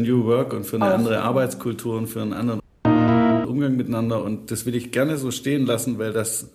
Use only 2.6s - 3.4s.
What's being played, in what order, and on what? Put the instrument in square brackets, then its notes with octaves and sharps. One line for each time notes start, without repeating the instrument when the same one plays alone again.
[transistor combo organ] A#2 [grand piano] D#4
[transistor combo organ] A#3 E4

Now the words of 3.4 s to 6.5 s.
Umgang miteinander. Und das will ich gerne so stehen lassen, weil das